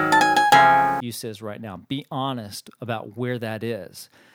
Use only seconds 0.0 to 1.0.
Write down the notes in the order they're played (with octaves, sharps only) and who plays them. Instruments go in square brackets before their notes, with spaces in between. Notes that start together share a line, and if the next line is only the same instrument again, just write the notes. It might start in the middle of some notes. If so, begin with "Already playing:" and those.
Already playing: [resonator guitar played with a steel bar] G#2 D#3 F#3
[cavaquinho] A5
G#5
G#5
[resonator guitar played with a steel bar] F#2 C#3 F3 A3 C4 [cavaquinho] G#5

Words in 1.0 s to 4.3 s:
use is right now? Be honest about where that is.